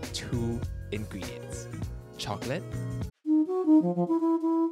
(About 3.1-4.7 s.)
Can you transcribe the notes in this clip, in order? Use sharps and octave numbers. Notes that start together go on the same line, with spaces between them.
D#4
F#4
D#4
F3
F3
E4
E4
E4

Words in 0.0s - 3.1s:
two ingredients chocolate